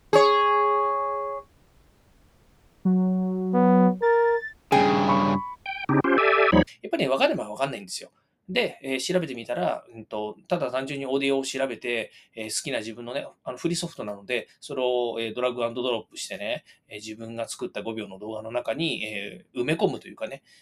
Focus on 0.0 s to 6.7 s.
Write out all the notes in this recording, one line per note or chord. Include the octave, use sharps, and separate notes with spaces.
G#4 C#5
F#3
B3
A#4 A6
G2 C#3 G#4 G5
B5 C#6
G5
C#3 C4 D4 D#4 G4
C#4 F4 G4 C5
G4 A4 D5 E5 G#5
D#2 F3 G3 D#4 C#5 B5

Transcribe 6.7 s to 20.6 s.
やっぱりね、わかればわかんないんですよ。で、えー、調べてみたら、うんと、ただ単純にオーディオを調べて、えー、好きな自分のね、あのフリーソフトなので、それを、えー、ドラッグドロップしてね、え自分が作った5秒の動画の中に、え埋め込むというかね、